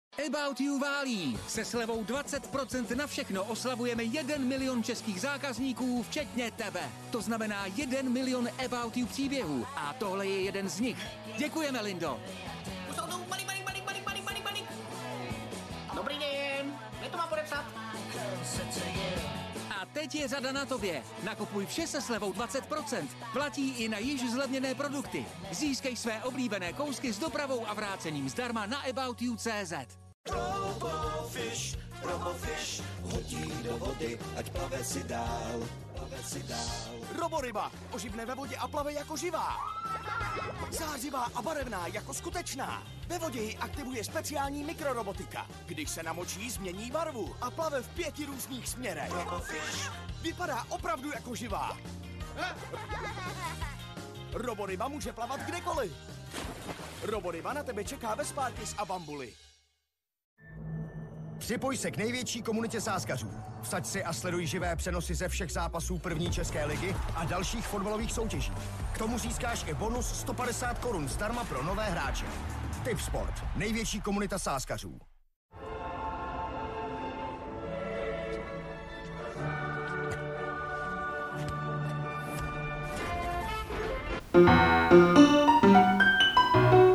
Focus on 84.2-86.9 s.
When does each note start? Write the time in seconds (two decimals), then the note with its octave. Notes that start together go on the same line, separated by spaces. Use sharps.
84.34 F3
84.47 E2
84.91 F3
85.16 D4
85.48 A#5
85.63 G3
85.75 F#5
86.00 G6
86.20 F#7
86.37 B5
86.54 B1
86.72 F#4